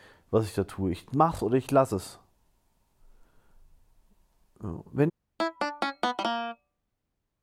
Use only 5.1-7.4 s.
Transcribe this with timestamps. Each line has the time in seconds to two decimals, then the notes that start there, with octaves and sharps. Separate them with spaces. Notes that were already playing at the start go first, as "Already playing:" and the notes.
5.40 E4
5.61 D4
5.82 C#4
6.03 B3
6.19 G3
6.25 A#3